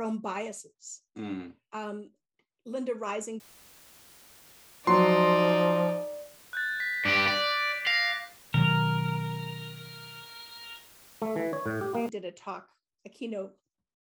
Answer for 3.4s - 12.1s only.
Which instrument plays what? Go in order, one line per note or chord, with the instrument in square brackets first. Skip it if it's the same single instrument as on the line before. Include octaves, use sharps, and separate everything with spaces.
[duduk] F3 [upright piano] F#3 [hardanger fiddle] D#4 D5 [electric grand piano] C6
[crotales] F#6 G6 A6
B6
[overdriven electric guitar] G2 G4 [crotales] D6 D7
[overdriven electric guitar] D5
[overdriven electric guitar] F5 [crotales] A#6
[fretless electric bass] B2 D#3 F#3 [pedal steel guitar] A#4
[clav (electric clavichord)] A3
E3
C#5
A2
G4
A#3